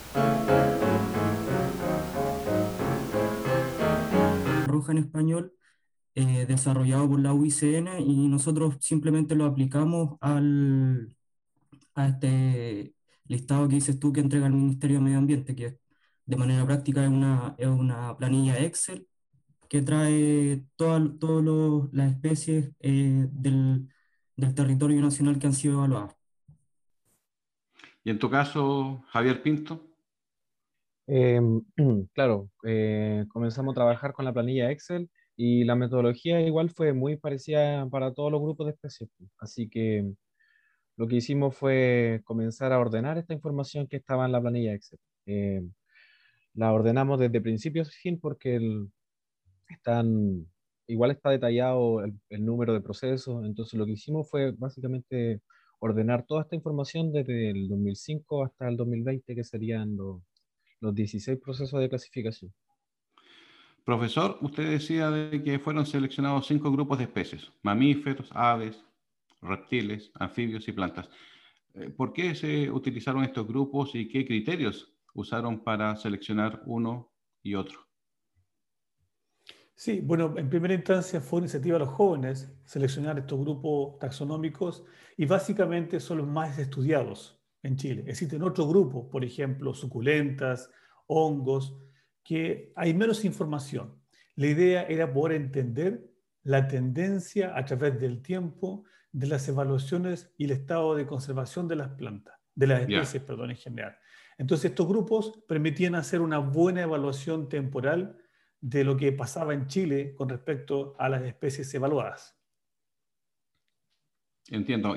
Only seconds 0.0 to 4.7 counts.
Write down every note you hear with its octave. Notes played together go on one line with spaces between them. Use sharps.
C#3 E3 A3
E2 C#3 E3 G#3 C4
G#2 F#3 A3 C#4 E4
G#2 E3 A3 D#4
C#2 C3 F#3
D#2 D#3 F#3 C4 D#4
D#2 C#3 G#3
G#2 F#3 C4 D#4
C#2 C3 E3 A3
A2 G#3 C4 E4
C3 E3 C4
E2 D#3 A3 D#4
F#2 D#3 G#3 C#4
C3 D#3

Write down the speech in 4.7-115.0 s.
roja en español, eh, desarrollado por la UICN y nosotros simplemente lo aplicamos al, a este listado que dices tú que entrega el Ministerio de Medio Ambiente, que de manera práctica es una, es una planilla Excel que trae todas las especies eh, del, del territorio nacional que han sido evaluadas. ¿Y en tu caso, Javier Pinto? Eh, claro, eh, comenzamos a trabajar con la planilla Excel y la metodología igual fue muy parecida para todos los grupos de especies. Así que lo que hicimos fue comenzar a ordenar esta información que estaba en la planilla Excel. Eh, la ordenamos desde principio a fin porque el, están, igual está detallado el, número de procesos, entonces lo que hicimos fue básicamente ordenar toda esta información desde el 2005 hasta el 2020, que serían los, los 16 procesos de clasificación. Profesor, usted decía de que fueron seleccionados cinco grupos de especies, mamíferos, aves, reptiles, anfibios y plantas. Eh, ¿Por qué se utilizaron estos grupos y qué criterios usaron para seleccionar uno y otro? Sí, bueno, en primera instancia fue iniciativa de los jóvenes seleccionar estos grupos taxonómicos y básicamente son los más estudiados en Chile. Existen otros grupos, por ejemplo, suculentas, hongos, que hay menos información. La idea era poder entender la tendencia a través del tiempo de las evaluaciones y el estado de conservación de las plantas, de las especies, yeah. perdón, en general. Entonces, estos grupos permitían hacer una buena evaluación temporal de lo que pasaba en Chile con respecto a las especies evaluadas. Entiendo.